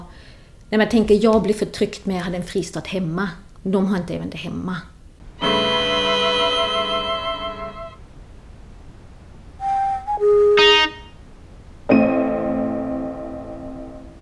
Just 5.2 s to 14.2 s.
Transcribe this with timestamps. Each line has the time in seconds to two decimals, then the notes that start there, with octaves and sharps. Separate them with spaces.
5.42 G2 C#3 A3 B4 E5 C6 G7
9.61 G5
10.07 G#5
10.19 G#4
10.59 D#4
11.89 A1 A3 C4 D#7